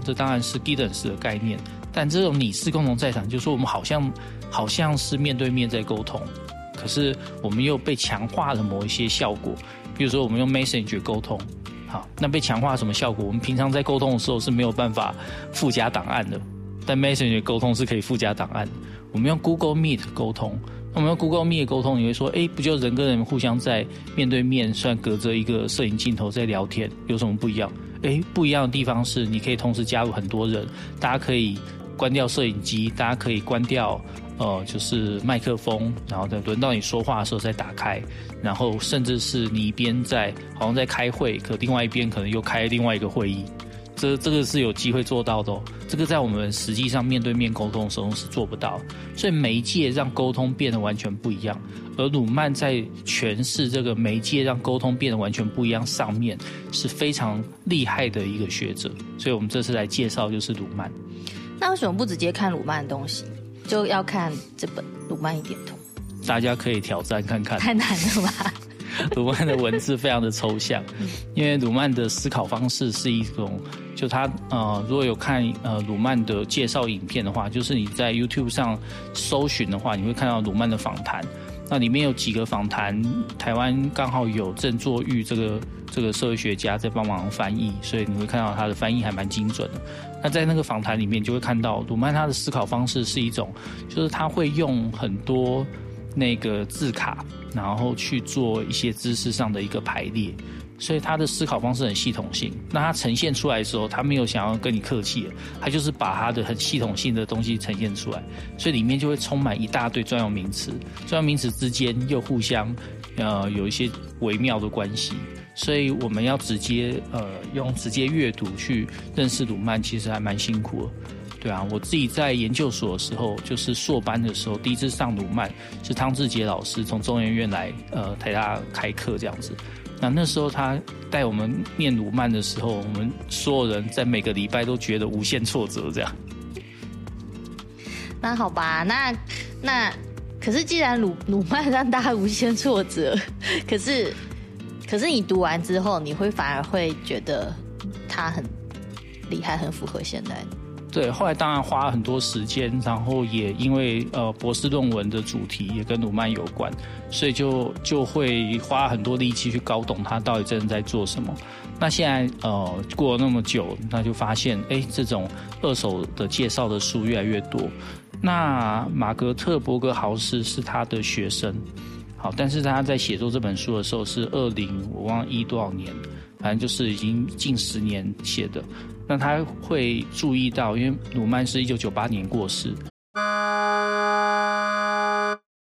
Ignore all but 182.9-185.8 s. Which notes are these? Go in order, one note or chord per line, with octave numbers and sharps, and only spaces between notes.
G#3 G#4 D6 F#6